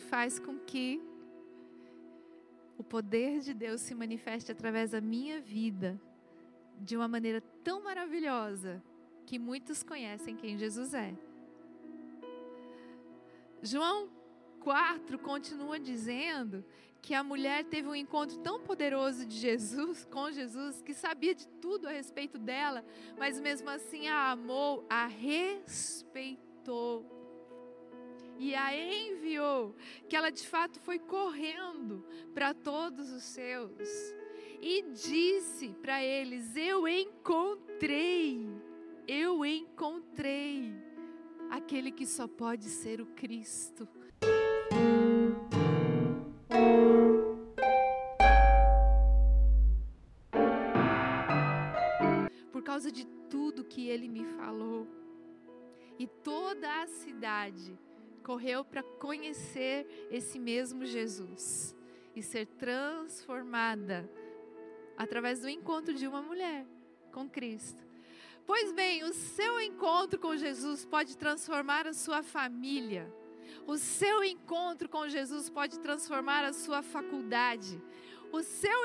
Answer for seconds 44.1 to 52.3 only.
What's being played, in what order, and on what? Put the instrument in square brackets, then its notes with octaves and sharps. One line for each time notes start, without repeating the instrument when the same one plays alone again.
[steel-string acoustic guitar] A4 C#5 D5 A5
G#3 A#3
B2 D3 E3 A#3
[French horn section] A#3 [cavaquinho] E4 F#4 [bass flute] A4
[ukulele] C5 G5
[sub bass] G#1 [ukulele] C#5 G5
[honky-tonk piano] A3 A#3 C#4 D4 G4
C2 A2 C3
G1 D4 E5 D#6 B6 D#7
D#5 F5 B6
D3 G3 E4 C#7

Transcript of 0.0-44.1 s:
faz com que o poder de Deus se manifeste através da minha vida de uma maneira tão maravilhosa que muitos conhecem quem Jesus é. João 4 continua dizendo que a mulher teve um encontro tão poderoso de Jesus, com Jesus, que sabia de tudo a respeito dela, mas mesmo assim a amou, a respeitou e a enviou, que ela de fato foi correndo para todos os seus e disse para eles: Eu encontrei, eu encontrei aquele que só pode ser o Cristo,